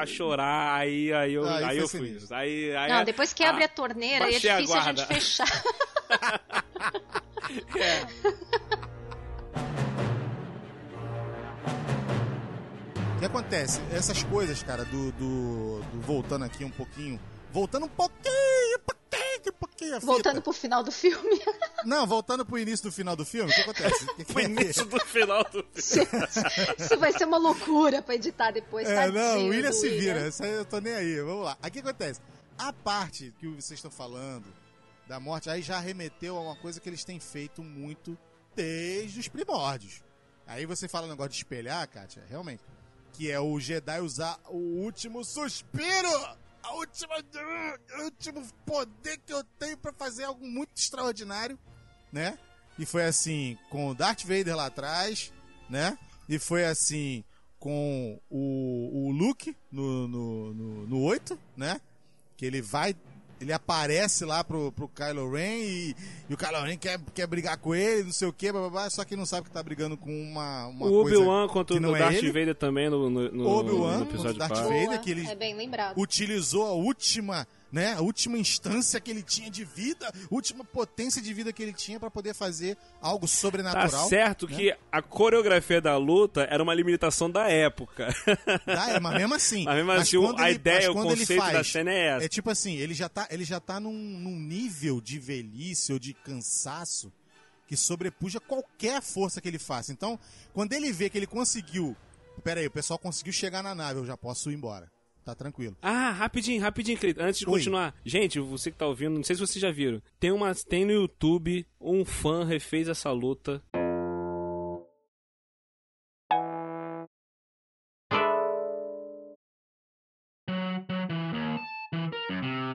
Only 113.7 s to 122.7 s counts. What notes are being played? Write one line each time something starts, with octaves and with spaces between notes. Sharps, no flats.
F2
E3 B4 D#5 F#5 G#5
G#3 D4 A4 B4 D5 E5
F#3
F#3
E3
D#2
A5
E3
A#4
F#2
C3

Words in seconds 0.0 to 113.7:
a chorar, aí, aí eu, Aí aí, eu fui. Aí, aí, Não, depois que abre ah, a torneira, aí é baixei a difícil a, gente fechar. que acontece? Essas coisas, cara, do, do, do- voltando aqui um pouquinho, voltando um pouquinho, pouquinho, um pouquinho a fita. Voltando pro final do filme. Não, voltando pro início do final do filme, o que acontece? O que que O é? início do final do filme. Isso vai ser uma loucura pra editar depois, É, tadinho não, o William se William. vira, isso aí eu tô nem aí, vamos lá. Aqui acontece, a parte que vocês estão falando da morte, aí já remeteu a uma coisa que eles têm feito muito desde os primórdios. Aí você fala um negócio de espelhar, Kátia, realmente, que é o Jedi usar o último suspiro, a última, o último poder que eu tenho pra fazer algo muito extraordinário, né? E foi assim com o Darth Vader lá atrás, né? E foi assim com o, o Luke no, no, no, no 8, né? Que ele vai. Ele aparece lá pro, pro Kylo Ren e, e o Kylo Ren quer, quer brigar com ele, não sei o que, só que não sabe que tá brigando com uma, uma O coisa Obi-Wan contra o é Darth ele. Vader também no, no, no, Obi-Wan no contra episódio o Darth 4. Vader. Que ele- É bem lembrado. utilizou a última, né, a última instância que ele tinha de vida, última potência de vida que ele tinha pra poder fazer algo Tá sobrenatural. certo né? que a coreografia da luta era uma limitação da época. Tá, é, mas mesmo assim. Mas mesmo assim, quando a ideia, mas o ele conceito da cena é essa. É tipo assim, ele já tá, ele já tá num, num nível de velhice ou de cansaço que sobrepuja qualquer força que ele faça. Então, quando ele vê que ele conseguiu. Pera aí, o pessoal conseguiu chegar na nave, eu já posso ir embora. Tá tranquilo. Ah, rapidinho, rapidinho, Cleiton. Antes de Oi. continuar. Gente, você que tá ouvindo, não sei se vocês já viram. Tem uma, tem no YouTube um fã refez essa luta.